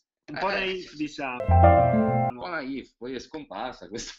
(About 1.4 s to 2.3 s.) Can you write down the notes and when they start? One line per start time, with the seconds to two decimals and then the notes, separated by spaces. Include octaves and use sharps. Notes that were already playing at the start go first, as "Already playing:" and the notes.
Already playing: C5 E5
1.48 F2 G5
1.63 E4 D5 F5
1.78 B2
1.93 A3
2.08 B2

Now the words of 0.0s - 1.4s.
Un po' eh, naif, diciamo.